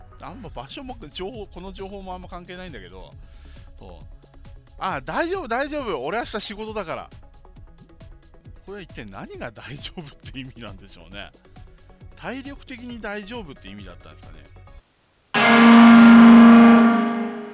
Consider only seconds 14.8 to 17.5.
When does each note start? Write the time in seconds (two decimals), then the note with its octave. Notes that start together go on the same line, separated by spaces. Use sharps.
15.36 G#3 A#3